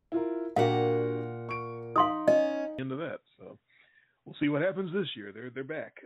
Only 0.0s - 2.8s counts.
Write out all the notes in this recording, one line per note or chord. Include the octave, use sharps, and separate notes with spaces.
E4 F4 A#4
A#2 D4 F#4 G4 A#4 F5 F#5
C#6 D7
D#4 F5 C6 D#6 F#7
C#4 D#5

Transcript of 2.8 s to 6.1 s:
end of that. So we'll see what happens this year. They're they're back.